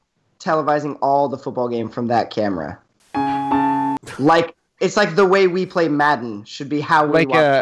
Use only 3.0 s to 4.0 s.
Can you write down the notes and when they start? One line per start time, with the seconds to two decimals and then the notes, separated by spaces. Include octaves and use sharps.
3.15 C#3 G#5
3.51 C#3 A5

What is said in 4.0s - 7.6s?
Like it's like the way we play Madden should be how we Like, watch uh,